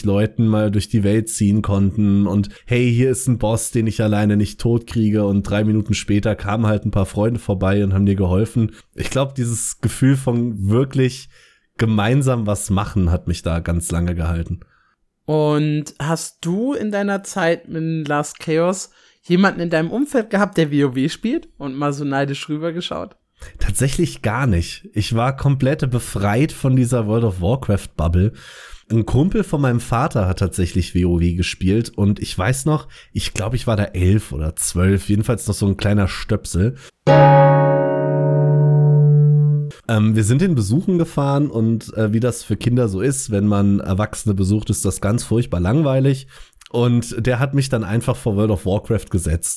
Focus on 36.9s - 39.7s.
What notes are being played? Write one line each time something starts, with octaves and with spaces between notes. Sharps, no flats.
D3 F#3 C#4 D#4